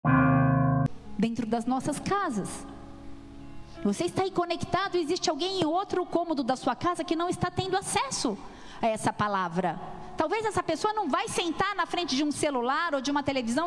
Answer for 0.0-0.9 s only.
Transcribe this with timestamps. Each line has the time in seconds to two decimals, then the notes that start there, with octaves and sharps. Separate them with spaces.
0.05 D#2 C3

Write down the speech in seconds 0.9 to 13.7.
dentro das nossas casas. Você está aí conectado, existe alguém em outro cômodo da sua casa que não está tendo acesso a essa palavra. Talvez essa pessoa não vai sentar na frente de um celular ou de uma televisão